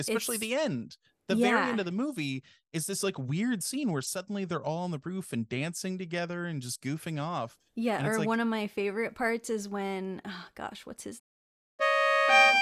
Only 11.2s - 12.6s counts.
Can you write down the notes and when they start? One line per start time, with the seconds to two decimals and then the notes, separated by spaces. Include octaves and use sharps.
11.80 C#5 D#5
12.30 G5